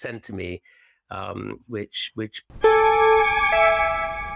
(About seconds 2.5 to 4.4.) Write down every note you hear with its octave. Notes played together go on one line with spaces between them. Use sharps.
A4 G#5 D6 C#7
E5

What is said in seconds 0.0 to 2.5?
sent to me. Um, which which